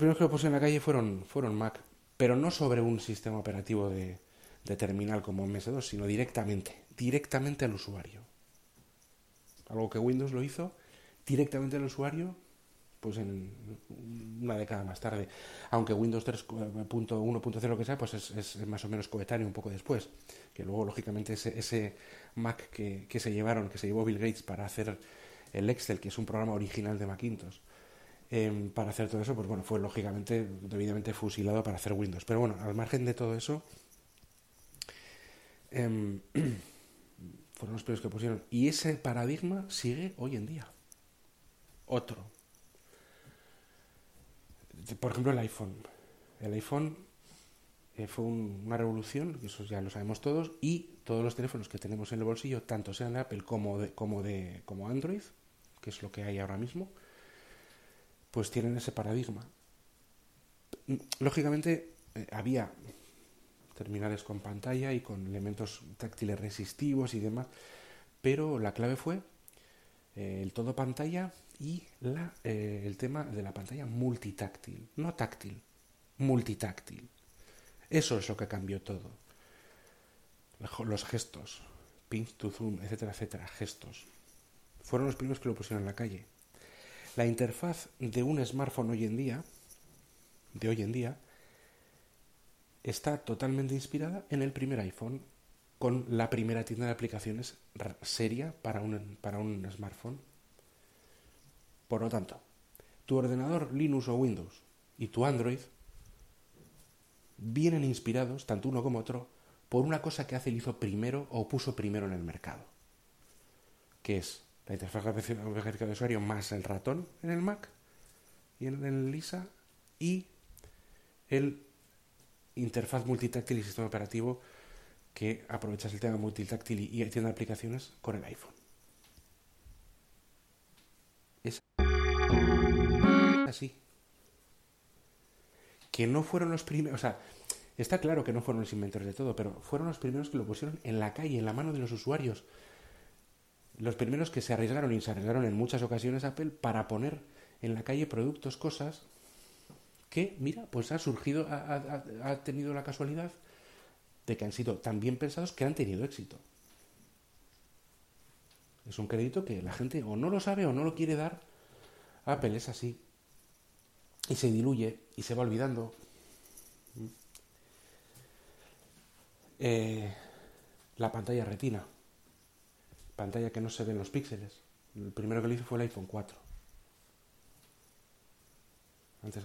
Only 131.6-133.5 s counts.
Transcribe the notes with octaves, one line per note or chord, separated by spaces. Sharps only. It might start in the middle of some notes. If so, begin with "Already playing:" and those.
C#2 F#4 G#4 D6
A#1 E2 A#2
F#3 G#3 C4 C#4